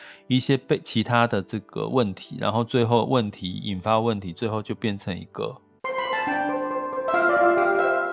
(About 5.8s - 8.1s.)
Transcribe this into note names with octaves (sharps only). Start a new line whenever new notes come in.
C5 C6
B5
C5
A5
D4 G5
C5
C5
C5
E5
F4 F5
D5
F4
E5
G4 F5
F5
C5 E5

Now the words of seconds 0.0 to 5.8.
一些被其他的这个问题，然后最后问题引发问题，最后就变成一个